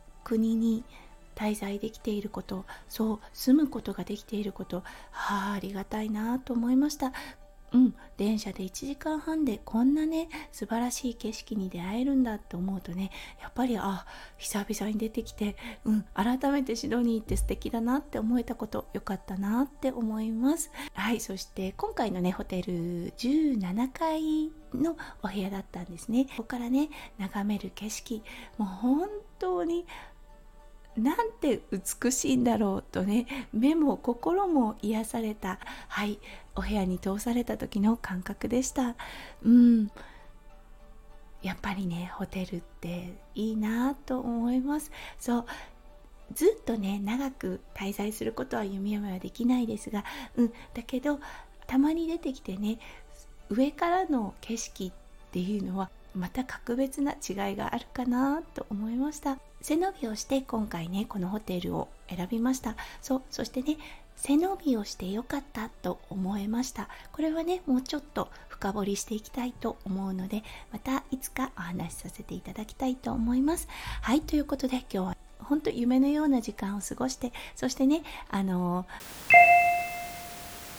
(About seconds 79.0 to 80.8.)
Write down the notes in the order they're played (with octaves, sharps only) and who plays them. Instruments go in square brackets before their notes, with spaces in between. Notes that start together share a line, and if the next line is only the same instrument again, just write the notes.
[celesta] F5 C7 E7